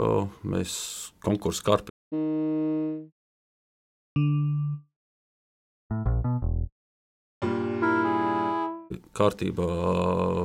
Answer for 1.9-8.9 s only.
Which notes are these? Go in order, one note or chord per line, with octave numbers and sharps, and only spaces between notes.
D#3
D3
A2
A#1
B2
E1
G2 A#2 G3
E4 A#4
G#4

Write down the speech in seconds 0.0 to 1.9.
mēs konkursu